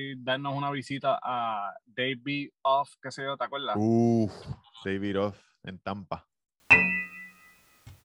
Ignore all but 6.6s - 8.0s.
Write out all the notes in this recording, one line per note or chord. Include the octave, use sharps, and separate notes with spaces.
B6 D#7 E7